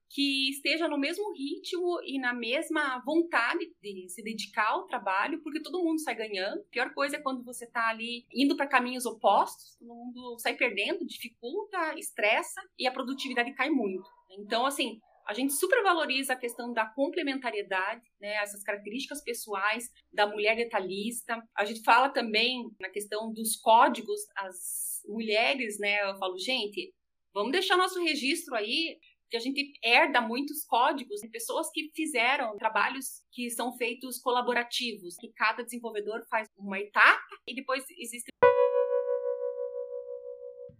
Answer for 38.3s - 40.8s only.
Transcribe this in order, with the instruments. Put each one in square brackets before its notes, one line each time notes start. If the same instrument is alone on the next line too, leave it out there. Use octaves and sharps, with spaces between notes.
[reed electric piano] B4 C#5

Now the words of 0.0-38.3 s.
que esteja no mesmo ritmo e na mesma vontade de se dedicar ao trabalho, porque todo mundo sai ganhando. A pior coisa é quando você está ali indo para caminhos opostos, todo mundo sai perdendo, dificulta, estressa e a produtividade cai muito. Então, assim, a gente supervaloriza a questão da complementariedade, né, essas características pessoais da mulher detalhista. A gente fala também na questão dos códigos, as mulheres, né, eu falo, gente, vamos deixar nosso registro aí, que a gente herda muitos códigos de pessoas que fizeram trabalhos que são feitos colaborativos, que cada desenvolvedor faz uma etapa e depois existe